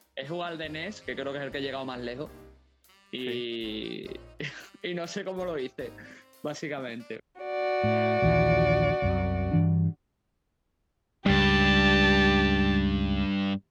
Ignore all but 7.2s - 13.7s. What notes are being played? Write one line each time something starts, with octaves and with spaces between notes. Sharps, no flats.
F#4 D5
A2
A#1 D#2 E3
C2 F#2
G2 E3 D4
C#2 G2 G3 G4 A5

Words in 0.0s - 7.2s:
Es jugar al de NES, que creo que es el que ha llegado más lejos, y, y no sé cómo lo hice, básicamente.